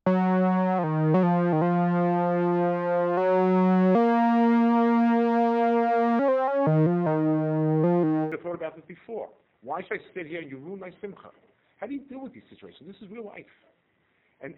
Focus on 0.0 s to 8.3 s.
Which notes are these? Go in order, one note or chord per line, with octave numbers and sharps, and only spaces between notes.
F#3
F3
D#3
F#3
F3
D#3
F3
F#3
A#3
C#4
C4
C#4
D#3
F3
D#3
F3
D#3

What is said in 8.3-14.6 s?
have thought about this before. Why should I sit here and you ruin my simcha? How do you deal with these situations? This is real life and